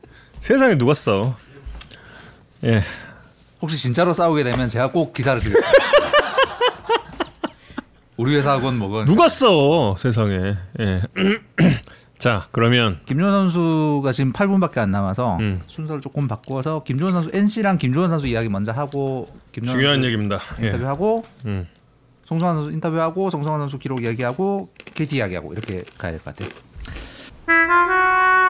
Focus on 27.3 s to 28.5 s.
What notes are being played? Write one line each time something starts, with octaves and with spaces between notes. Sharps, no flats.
E4
F4
F#4